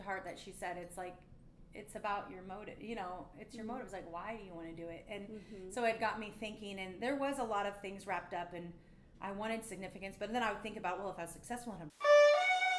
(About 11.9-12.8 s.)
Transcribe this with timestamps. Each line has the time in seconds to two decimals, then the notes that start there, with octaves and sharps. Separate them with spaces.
12.02 D5
12.37 F#5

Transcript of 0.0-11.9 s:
heart that she said, it's like, it's about your motive, you know, it's your motives. Like, why do you want to do it? And so it got me thinking, and there was a lot of things wrapped up, and I wanted significance, but then I would think about, well, if I was successful and